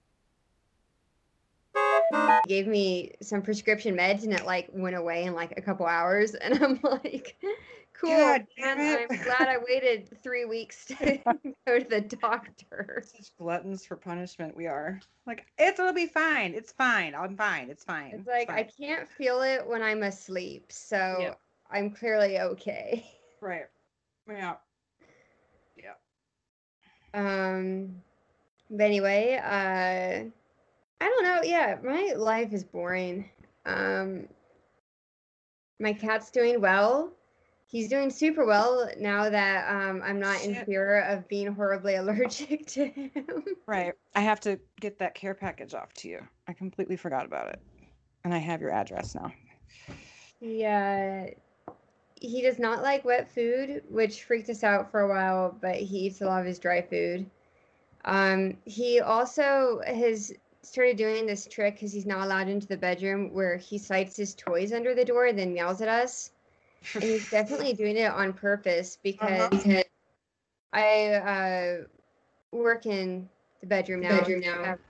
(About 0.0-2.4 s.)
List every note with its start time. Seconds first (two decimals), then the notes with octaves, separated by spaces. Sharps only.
1.75 G#4 C5 C#5
1.91 E5
2.12 A3 D4 D#4 C5
2.28 B4 D#5 G#5 A5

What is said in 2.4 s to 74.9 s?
gave me some prescription meds, and it like went away in like a couple hours, and I'm like, cool. God man, damn it. I'm glad I waited three weeks to go to the doctor. Such gluttons for punishment we are. Like it'll be fine. It's fine. I'm fine. It's fine. It's like I fine. can't feel it when I'm asleep, so Yeah. I'm clearly okay. right. Yeah yeah. Um, but anyway, uh, I don't know. Yeah, my life is boring. Um, my cat's doing well. He's doing super well now that um, I'm not in fear of being horribly allergic to him. Right. I have to get that care package off to you. I completely forgot about it. And I have your address now. Yeah. He does not like wet food, which freaked us out for a while, but he eats a lot of his dry food. Um, he also has started doing this trick because he's not allowed into the bedroom where he sights his toys under the door and then meows at us. And he's definitely doing it on purpose because Uh-huh. I uh, work in the bedroom now. Bedroom now. Have